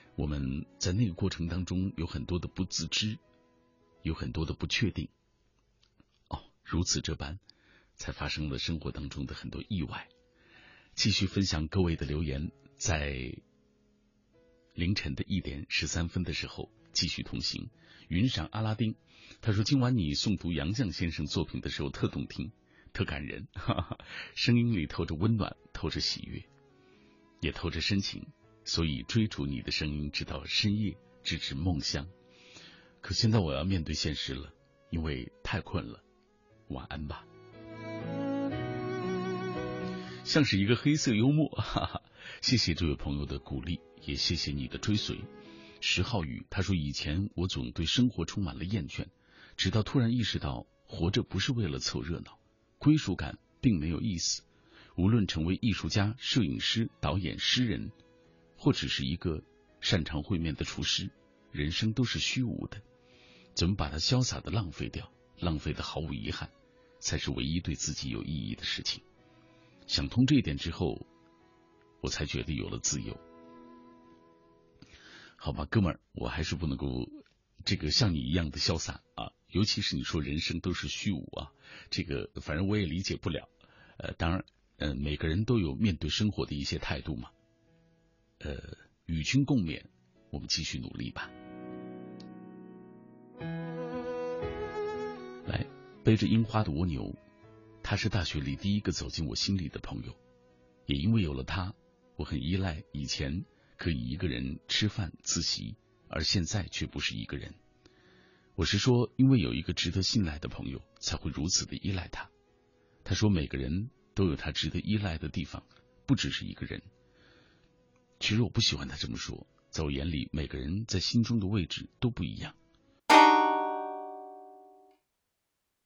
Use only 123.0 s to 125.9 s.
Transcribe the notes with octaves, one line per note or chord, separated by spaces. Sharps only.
D4 D#4 F#4 G4